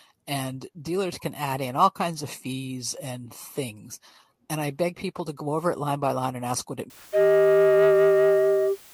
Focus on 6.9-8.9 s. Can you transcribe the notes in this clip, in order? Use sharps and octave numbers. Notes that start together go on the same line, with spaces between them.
G4 D#5